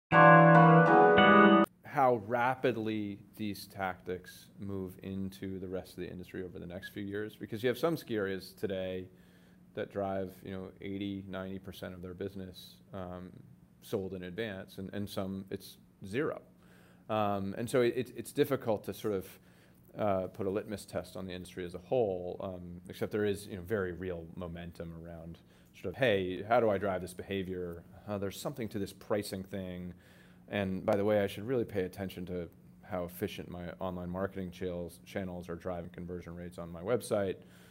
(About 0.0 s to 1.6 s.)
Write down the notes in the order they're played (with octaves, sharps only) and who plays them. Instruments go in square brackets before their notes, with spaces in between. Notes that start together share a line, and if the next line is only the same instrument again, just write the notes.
[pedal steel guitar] E3 [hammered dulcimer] F#3 D4 C#6 [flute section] F5 C6 G#6
[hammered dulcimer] A#3 B4 [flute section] C#6
[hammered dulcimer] E3 F#3 B3 [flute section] G#4
[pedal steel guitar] G3 G#3 F#5 [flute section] E4 D6 D#6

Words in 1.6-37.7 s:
how rapidly these tactics move into the rest of the industry over the next few years. Because you have some ski areas today that drive, you know, 80, 90% of their business um, sold in advance, and, and some it's zero. Um, and so it, it's difficult to sort of uh, put a litmus test on the industry as a whole, um, except there is you know, very real momentum around sort of, hey, how do I drive this behavior? Uh, there's something to this pricing thing. And by the way, I should really pay attention to how efficient my online marketing channels, channels are driving conversion rates on my website.